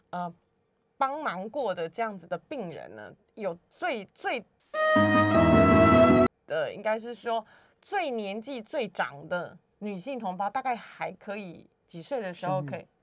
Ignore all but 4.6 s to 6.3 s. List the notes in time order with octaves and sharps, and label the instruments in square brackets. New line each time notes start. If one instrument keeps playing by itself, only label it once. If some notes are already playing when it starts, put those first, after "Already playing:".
[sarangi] D#5
[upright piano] G#2
G#2
[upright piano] E2 [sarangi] E5
[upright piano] F#2
A2
B2
F#3